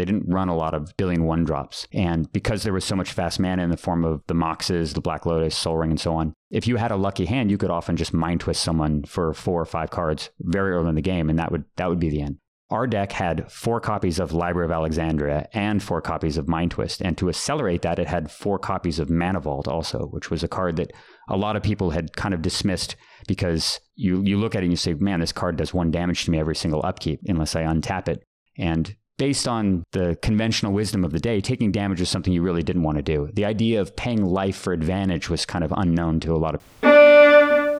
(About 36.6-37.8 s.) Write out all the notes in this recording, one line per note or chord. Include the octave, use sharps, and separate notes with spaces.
D4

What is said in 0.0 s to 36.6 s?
They didn't run a lot of billion one drops. And because there was so much fast mana in the form of the Moxes, the Black Lotus, Sol Ring, and so on, if you had a lucky hand, you could often just mind twist someone for four or five cards very early in the game, and that would that would be the end. Our deck had four copies of Library of Alexandria and four copies of Mind Twist. And to accelerate that, it had four copies of Mana Vault also, which was a card that a lot of people had kind of dismissed because you, you look at it and you say, man, this card does one damage to me every single upkeep unless I untap it. And based on the conventional wisdom of the day, taking damage was something you really didn't want to do. The idea of paying life for advantage was kind of unknown to a lot of